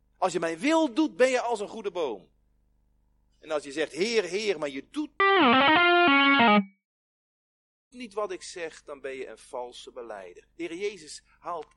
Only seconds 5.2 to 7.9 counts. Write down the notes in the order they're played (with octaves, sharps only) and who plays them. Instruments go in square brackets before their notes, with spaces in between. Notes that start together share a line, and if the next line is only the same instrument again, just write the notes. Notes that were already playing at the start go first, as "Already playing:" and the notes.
Already playing: [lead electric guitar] G4
A#3
C4
C#4
D#4
F4
C#4
A#3
G#3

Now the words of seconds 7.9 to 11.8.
niet wat ik zeg, dan ben je een valse beleider. De Heer Jezus haalt